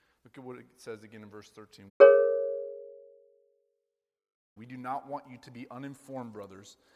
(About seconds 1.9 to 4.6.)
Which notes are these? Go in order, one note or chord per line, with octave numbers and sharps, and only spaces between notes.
G#4 A#4 C#5